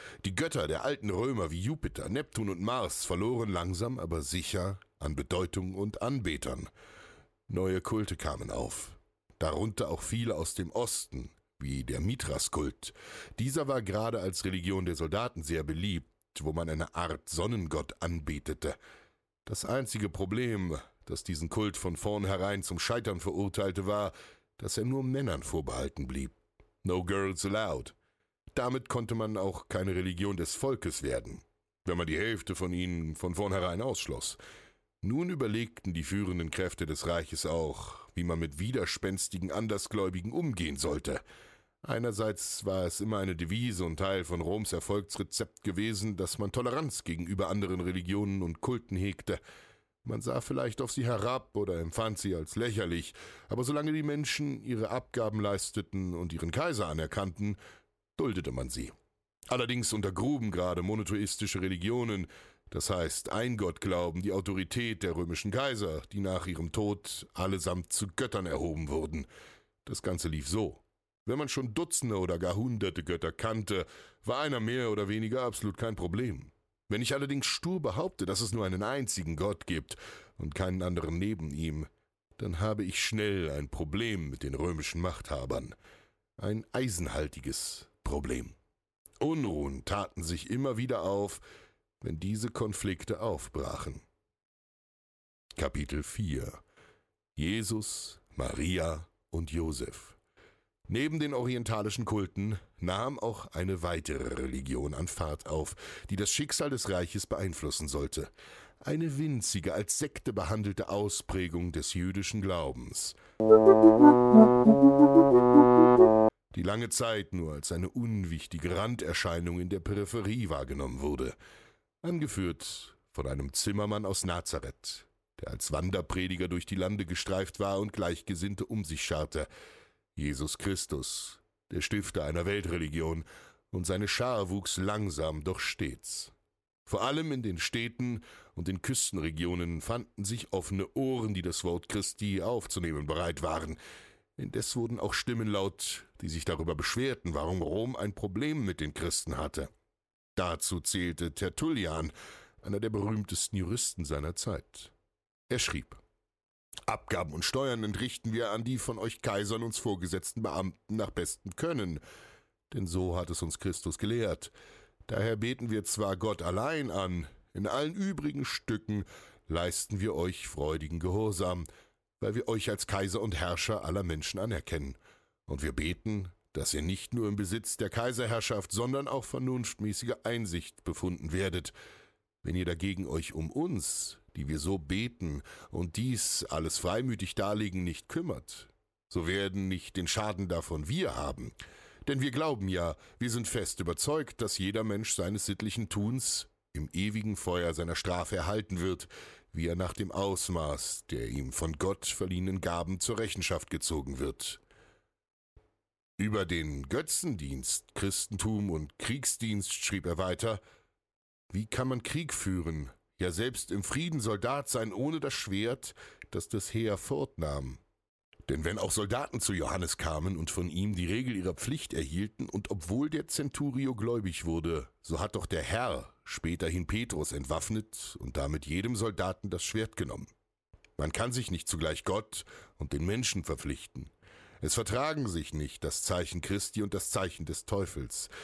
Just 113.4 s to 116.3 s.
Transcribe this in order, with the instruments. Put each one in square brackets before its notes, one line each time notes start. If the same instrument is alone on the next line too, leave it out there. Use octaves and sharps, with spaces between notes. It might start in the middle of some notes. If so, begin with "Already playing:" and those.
Already playing: [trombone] A2
[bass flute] A4
G4
E4
[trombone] B2 [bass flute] D4
[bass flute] A3
[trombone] C#3 [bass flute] A3
[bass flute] C#4
D4
E4
[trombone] B2 [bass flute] F#4
[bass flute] D4
E4
[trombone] A2 [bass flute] F#4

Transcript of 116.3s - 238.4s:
die lange Zeit nur als eine unwichtige Randerscheinung in der Peripherie wahrgenommen wurde, angeführt von einem Zimmermann aus Nazareth, der als Wanderprediger durch die Lande gestreift war und Gleichgesinnte um sich scharte. Jesus Christus, der Stifter einer Weltreligion, und seine Schar wuchs langsam, doch stets. Vor allem in den Städten und den Küstenregionen fanden sich offene Ohren, die das Wort Christi aufzunehmen bereit waren. Indes wurden auch Stimmen laut, die sich darüber beschwerten, warum Rom ein Problem mit den Christen hatte. Dazu zählte Tertullian, einer der berühmtesten Juristen seiner Zeit. Er schrieb Abgaben und Steuern entrichten wir an die von euch Kaisern uns vorgesetzten Beamten nach bestem Können denn so hat es uns Christus gelehrt. Daher beten wir zwar Gott allein an, in allen übrigen Stücken leisten wir euch freudigen Gehorsam, weil wir euch als Kaiser und Herrscher aller Menschen anerkennen. Und wir beten, dass ihr nicht nur im Besitz der Kaiserherrschaft, sondern auch vernunftmäßiger Einsicht befunden werdet. Wenn ihr dagegen euch um uns, die wir so beten und dies alles freimütig darlegen, nicht kümmert, so werden nicht den Schaden davon wir haben, denn wir glauben ja, wir sind fest überzeugt, dass jeder Mensch seines sittlichen Tuns im ewigen Feuer seiner Strafe erhalten wird, wie er nach dem Ausmaß der ihm von Gott verliehenen Gaben zur Rechenschaft gezogen wird. Über den Götzendienst, Christentum und Kriegsdienst schrieb er weiter Wie kann man Krieg führen, ja selbst im Frieden Soldat sein ohne das Schwert, das das Heer fortnahm? Denn wenn auch Soldaten zu Johannes kamen und von ihm die Regel ihrer Pflicht erhielten, und obwohl der Centurio gläubig wurde, so hat doch der Herr späterhin Petrus entwaffnet und damit jedem Soldaten das Schwert genommen. Man kann sich nicht zugleich Gott und den Menschen verpflichten. Es vertragen sich nicht das Zeichen Christi und das Zeichen des Teufels,